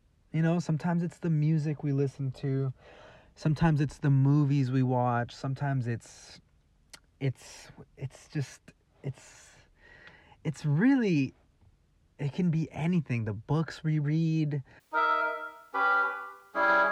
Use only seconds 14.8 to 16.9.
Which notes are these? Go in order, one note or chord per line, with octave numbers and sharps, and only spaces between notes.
D#4 A#4 E5
C#4 G4 B4
G3 C#4 E4 G#4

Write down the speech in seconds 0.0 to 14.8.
You know, sometimes it's the music we listen to. Sometimes it's the movies we watch. Sometimes it's it's it's just it's it's really it can be anything. The books we read